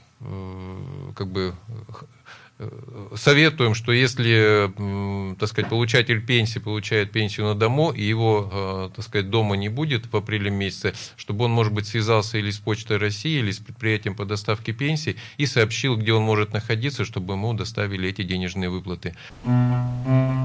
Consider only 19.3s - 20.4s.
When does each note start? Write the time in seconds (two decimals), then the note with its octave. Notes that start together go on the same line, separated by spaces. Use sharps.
19.45 B2
20.05 C3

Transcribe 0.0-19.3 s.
э, как бы советуем, что если, так сказать, получатель пенсии получает пенсию на дому, и его, э, так сказать, дома не будет в апреле месяце, чтобы он, может быть, связался или с Почтой России, или с предприятием по доставке пенсии и сообщил, где он может находиться, чтобы ему доставили эти денежные выплаты.